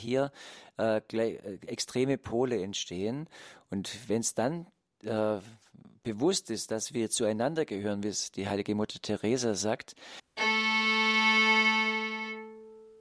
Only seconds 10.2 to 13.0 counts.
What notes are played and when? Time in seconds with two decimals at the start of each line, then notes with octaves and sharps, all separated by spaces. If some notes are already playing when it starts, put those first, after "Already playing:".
10.37 A3 A4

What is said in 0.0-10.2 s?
hier äh, äh extreme Pole entstehen. Und wenn es dann bewusst ist, dass wir zueinander gehören, wie es die heilige Mutter Teresa sagt,